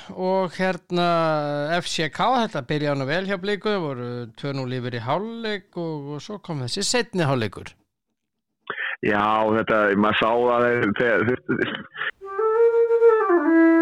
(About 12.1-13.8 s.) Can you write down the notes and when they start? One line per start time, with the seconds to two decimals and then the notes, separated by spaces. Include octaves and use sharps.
12.22 G4
12.39 A4
12.55 A#4
12.71 A#4
12.88 A#4
12.99 A#4
13.09 A4
13.21 G4
13.29 F4
13.37 D4
13.45 E4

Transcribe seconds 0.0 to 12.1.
og hérna FCK, þetta byrja nú vel hjá blíku, það voru 2-0 yfir í hálfleik og, og svo kom þessi setni hálfleikur Já, þetta, maður sá að þeir, þeir, þeir,